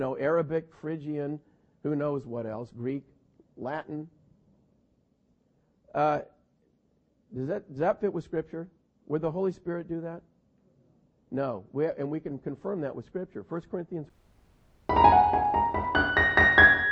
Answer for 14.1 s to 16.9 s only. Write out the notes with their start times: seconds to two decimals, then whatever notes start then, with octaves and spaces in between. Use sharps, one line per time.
14.89 B5
14.96 A#5
15.04 G#5
15.12 F#5
15.33 G#5
15.54 A#5
15.74 B5
15.95 F#6
16.17 A#6
16.37 A#6
16.58 G#6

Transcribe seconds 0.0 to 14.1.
know, Arabic, Phrygian, who knows what else, Greek, Latin, uh, does that does that fit with Scripture? Would the Holy Spirit do that? No, we, and we can confirm that with Scripture. 1 Corinthians